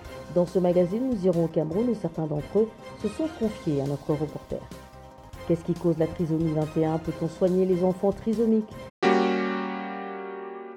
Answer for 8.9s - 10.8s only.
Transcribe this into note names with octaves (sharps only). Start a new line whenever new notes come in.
G3 A#3 C#4 F#4 G4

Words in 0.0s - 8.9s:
Dans ce magazine, nous irons au Cameroun où certains d'entre eux se sont confiés à notre reporter. Qu'est-ce qui cause la trisomie 21 Peut-on soigner les enfants trisomiques?